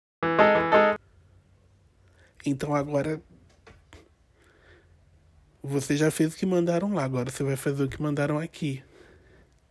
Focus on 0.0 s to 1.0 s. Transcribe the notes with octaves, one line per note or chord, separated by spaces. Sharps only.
E3
G#3 D#4 A4
E3
G#3 D#4 A4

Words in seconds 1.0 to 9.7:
Então agora você já fez o que mandaram lá, agora você vai fazer o que mandaram aqui.